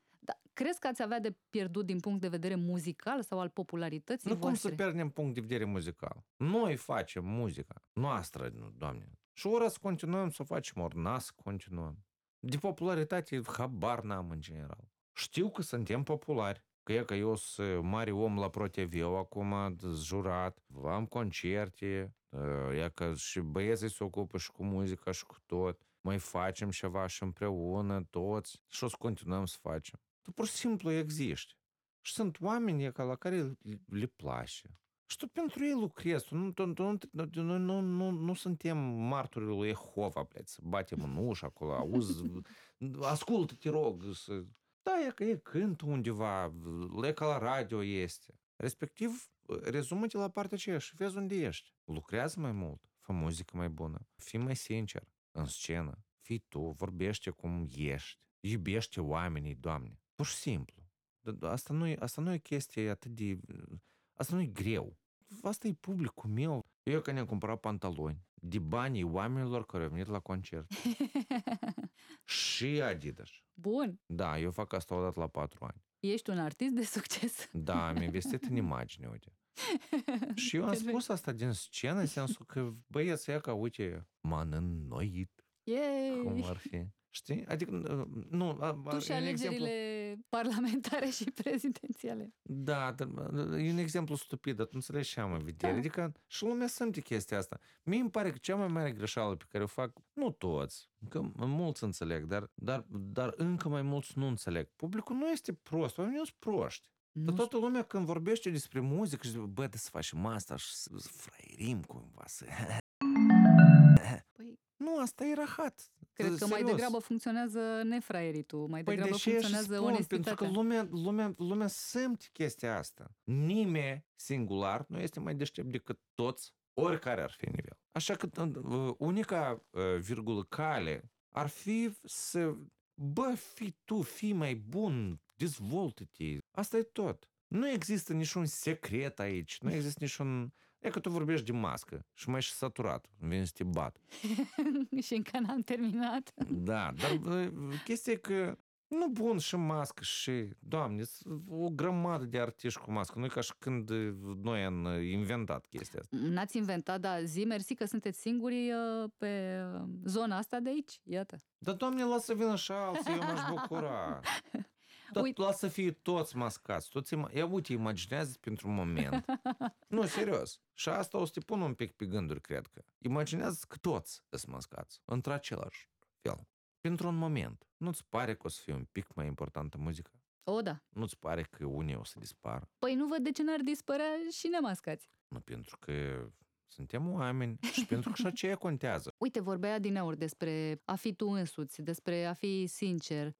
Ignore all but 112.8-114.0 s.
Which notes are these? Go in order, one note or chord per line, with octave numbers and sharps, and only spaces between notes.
C#4
A3
F#3
E3
D3